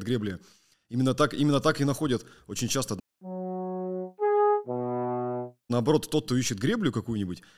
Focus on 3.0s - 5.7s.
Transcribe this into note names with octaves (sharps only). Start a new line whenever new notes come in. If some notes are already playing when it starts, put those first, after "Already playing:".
F#3
G#4
B2